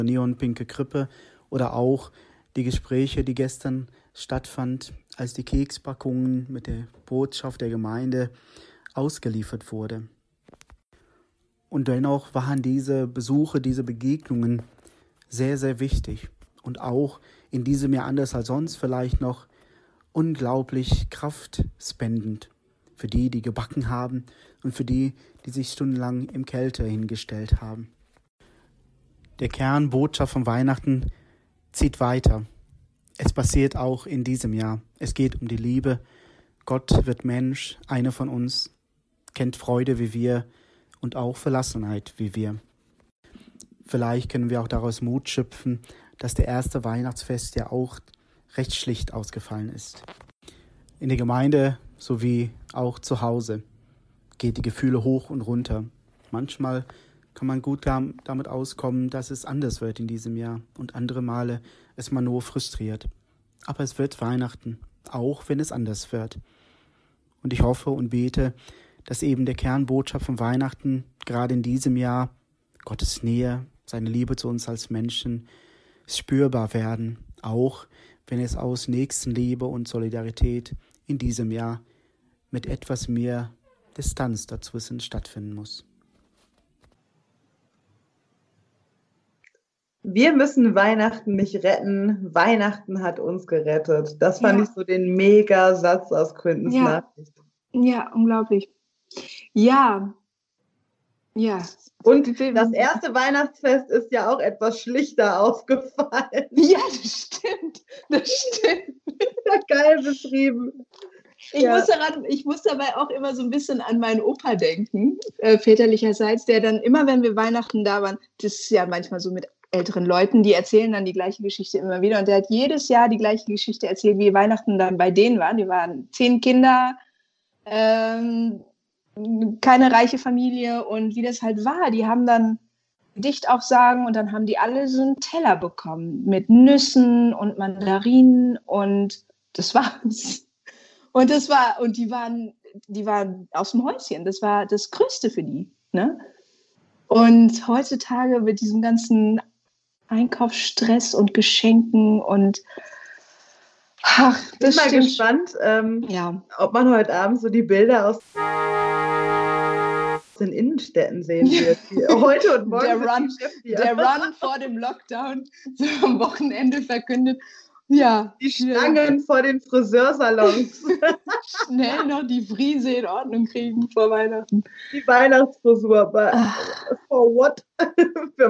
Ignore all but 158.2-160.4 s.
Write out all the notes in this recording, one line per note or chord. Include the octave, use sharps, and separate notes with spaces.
D#3 G#4 A#4